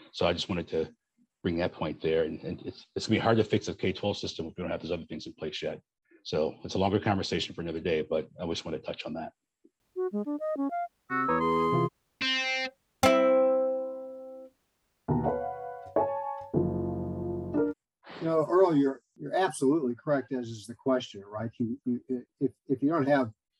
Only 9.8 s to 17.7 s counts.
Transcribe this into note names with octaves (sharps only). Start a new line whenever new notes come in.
F#4
G#3
D4
D#5
C#4
F5
C3 F#4 E6
E2 B4 C#5 A#5 D#6
G#4 C6
C3 E3 F4
C4
C4 E4
D#2 B2 A#5
B4 C#5 F5 F#5
C#5 G#5 A5
F#1 F3
D4 A#4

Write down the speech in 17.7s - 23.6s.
You know, Earl, you're you're absolutely correct. As is the question, right? You, you, if if you don't have